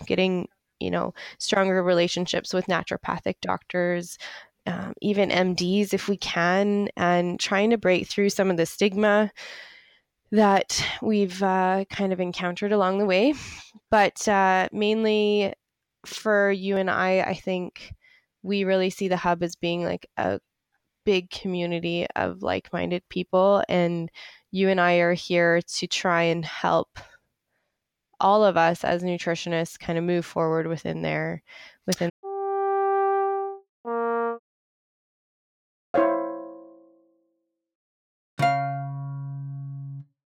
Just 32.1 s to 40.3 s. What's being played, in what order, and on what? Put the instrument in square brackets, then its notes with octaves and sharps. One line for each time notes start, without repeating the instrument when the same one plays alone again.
[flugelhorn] G4
A#3
[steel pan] E4 C5 C#5 F5
[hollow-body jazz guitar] C#3 F5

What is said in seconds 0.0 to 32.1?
getting you know stronger relationships with naturopathic doctors, um, even MDs if we can, and trying to break through some of the stigma that we've uh, kind of encountered along the way. But uh, mainly for you and I, I think we really see the hub as being like a big community of like minded people. And you and I are here to try and help all of us as nutritionists kind of move forward within their within